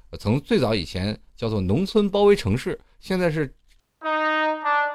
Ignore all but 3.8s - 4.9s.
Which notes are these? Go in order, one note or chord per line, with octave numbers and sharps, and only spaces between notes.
D#4
D4